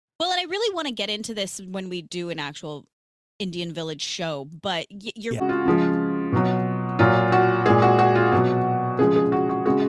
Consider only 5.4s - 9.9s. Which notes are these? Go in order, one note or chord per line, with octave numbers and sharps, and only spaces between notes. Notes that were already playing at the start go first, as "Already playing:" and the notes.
Already playing: C#3 G#3 F#4 G#4
F4
C#3 F3 G#3
B2 F#3
A#2 F#3 F4
F#4
A#2 G#3 G#4
F#4
F#4
F4
B2 F#3 F#4
C#3 F3 G#3 G#4
G#4
F#4
F#4
C#3 G#3 F#4